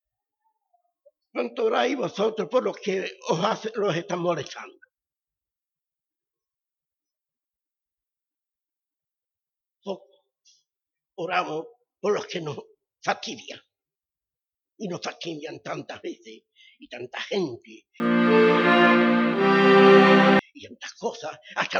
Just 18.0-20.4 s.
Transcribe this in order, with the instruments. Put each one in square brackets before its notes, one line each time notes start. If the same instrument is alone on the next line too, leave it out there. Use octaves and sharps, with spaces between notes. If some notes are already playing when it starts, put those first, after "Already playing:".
Already playing: [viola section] F3 A#3 D4
A4
F4
E3 G3 C4 G4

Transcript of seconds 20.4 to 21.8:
y tantas cosas, hasta